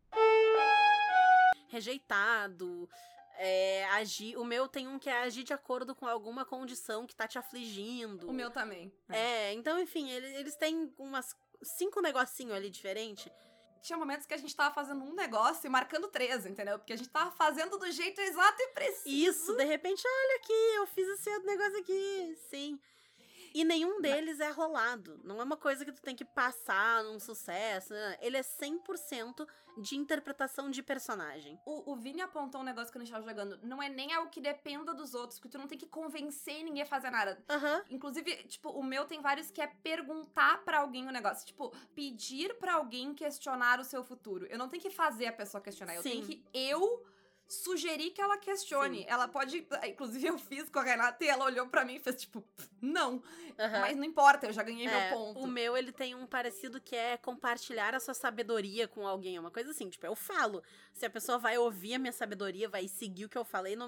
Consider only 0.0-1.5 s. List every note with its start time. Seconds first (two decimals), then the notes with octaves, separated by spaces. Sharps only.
0.14 A4
0.57 G#5
1.09 F#5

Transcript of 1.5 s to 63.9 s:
rejeitado, é, agir... O meu tem um que é agir de acordo com alguma condição que tá te afligindo. O meu também. É, então, enfim, ele- eles têm umas cinco negocinhos ali diferentes. Tinha momentos que a gente tava fazendo um negócio e marcando três, entendeu? Porque a gente tava fazendo do jeito exato e preciso. Isso, de repente, olha aqui, eu fiz esse outro negócio aqui. Sim. E nenhum deles é rolado. Não é uma coisa que tu tem que passar num sucesso. né? Ele é 100% de interpretação de personagem. O, o Vini apontou um negócio que a gente tava jogando. Não é nem algo que dependa dos outros, porque tu não tem que convencer ninguém a fazer nada. Aham. Inclusive, tipo, o meu tem vários que é perguntar pra alguém o negócio. Tipo, pedir pra alguém questionar o seu futuro. Eu não tenho que fazer a pessoa questionar. Eu Sim. tenho que eu sugerir que ela questione. Sim. Ela pode. Inclusive, eu fiz com a Renata e ela olhou pra mim e fez tipo, não. aham. Mas não importa, eu já ganhei É, meu ponto. O meu, ele tem um parecido que é compartilhar a sua sabedoria com alguém. É uma coisa assim, tipo, eu falo. Se a pessoa vai ouvir a minha sabedoria, vai seguir o que eu falei, não